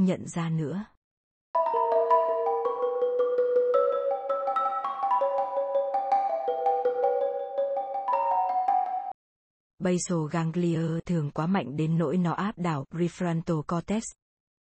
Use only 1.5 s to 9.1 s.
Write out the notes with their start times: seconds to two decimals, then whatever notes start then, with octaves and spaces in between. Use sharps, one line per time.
1.55 E5 B5
1.66 A#5
1.74 A#4 B5
1.92 E5
2.10 E5 B5
2.29 A#4
2.46 G5
2.65 B4 C#6
2.82 B4
3.02 B4
3.19 B4 D6
3.38 B4
3.56 B4
3.74 C#5 E6
3.92 C#5
4.11 G5
4.29 C#5 E6
4.47 G5
4.56 E6
4.65 G5
4.84 G5 C#6
5.03 G5
5.11 B5
5.21 C#5
5.38 G5
5.57 C#5
5.75 C#5
5.94 G5
6.12 G5
6.29 E5
6.48 B4
6.66 G5
6.85 B4
7.03 C#5 G5
7.21 C#5
7.39 C#5
7.58 C#5
7.77 G5
7.94 G5
8.08 B5
8.13 C#5 A#5
8.31 F#5
8.49 F#5
8.68 F#5 G5
8.86 F#5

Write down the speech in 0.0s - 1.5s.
nhận ra nữa.